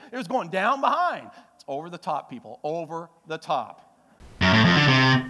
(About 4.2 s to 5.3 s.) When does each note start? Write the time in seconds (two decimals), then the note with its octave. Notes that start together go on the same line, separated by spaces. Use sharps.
4.42 F#2
4.53 A2
4.65 F2
4.76 D3
4.88 C3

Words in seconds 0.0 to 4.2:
It was going down behind. It's over the top, people. Over the top.